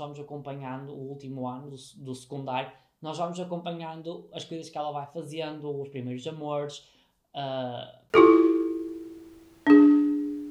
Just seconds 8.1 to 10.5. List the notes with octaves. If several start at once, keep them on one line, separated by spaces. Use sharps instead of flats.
E4 F4 G4 A4
D4 G#4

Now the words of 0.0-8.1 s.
vamos acompanhando o último ano do, do secundário, nós vamos acompanhando as coisas que ela vai fazendo, os primeiros amores, uh,